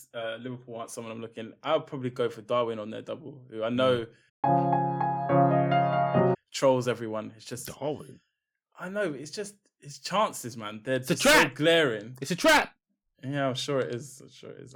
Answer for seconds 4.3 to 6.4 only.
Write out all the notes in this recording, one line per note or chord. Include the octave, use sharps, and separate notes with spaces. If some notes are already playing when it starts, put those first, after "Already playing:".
C#3 F3 G#5
G#5
G#5
C#3 F3 C#5
D#5
F5
F5
C3 F#3 D#5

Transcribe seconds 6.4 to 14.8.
trolls everyone. It's just, Darwin. I know, it's just, it's chances, man. They're a just so trap. glaring. It's a trap. Yeah, I'm sure it is. I'm sure it is.